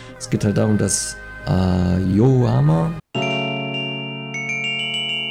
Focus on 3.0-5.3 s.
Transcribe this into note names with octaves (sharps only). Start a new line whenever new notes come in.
C#3 F#3 A3 F7
D7
F7
F7
C#7
D7
F7
F#7
F#7
F7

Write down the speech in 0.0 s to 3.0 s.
Es geht halt darum, dass Ayoama,